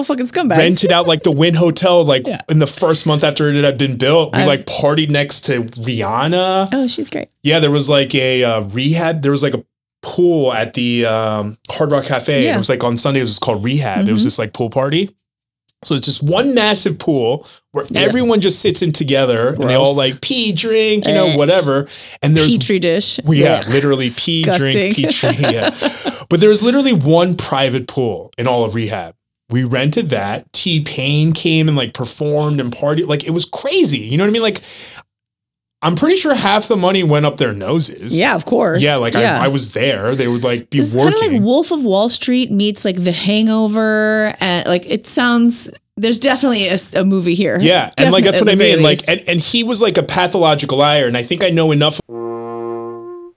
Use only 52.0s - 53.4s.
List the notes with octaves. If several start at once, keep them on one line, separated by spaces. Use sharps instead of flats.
A#2 F4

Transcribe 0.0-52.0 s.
fucking scumbag. rented out like the Wynn Hotel like Yeah. in the first month after it had been built. We I've- like partied next to Rihanna. oh, she's great. Yeah, there was like a uh, rehab. There was like a pool at the um, Hard Rock Cafe. Yeah. It was like on Sunday. It was called rehab. It was Mhm. this like pool party. So it's just one massive pool where Yeah. everyone just sits in together and they all like pee, drink, you know, Eh. whatever. And there's Petri dish. well, yeah, Ugh, literally pee, drink, disgusting. pee, drink. Yeah. but there was literally one private pool in all of rehab. We rented that. T Pain came and like performed and party. Like it was crazy. You know what I mean? Like I'm pretty sure half the money went up their noses. Yeah, of course. Yeah, like yeah. I, I was there. They would like be This is kind of like Wolf of Wall Street meets like The Hangover, and like it sounds There's definitely a, a movie here. Yeah, and like that's what I mean. Like, and, and he was like a pathological liar, and I think I know enough